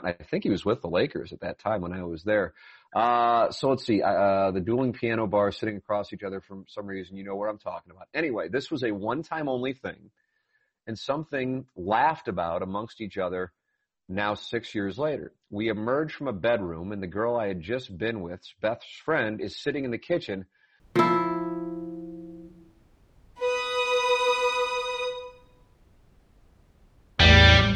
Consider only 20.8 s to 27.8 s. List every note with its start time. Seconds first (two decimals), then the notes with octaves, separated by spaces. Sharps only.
20.95 F3 E4
23.40 B4 D#6
27.20 A1 E2 G3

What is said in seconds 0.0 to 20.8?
I think he was with the Lakers at that time when I was there. Uh, so let's see, uh, the dueling piano bars sitting across each other for some reason. You know what I'm talking about. Anyway, this was a one-time only thing and something laughed about amongst each other now six years later. We emerge from a bedroom and the girl I had just been with, Beth's friend, is sitting in the kitchen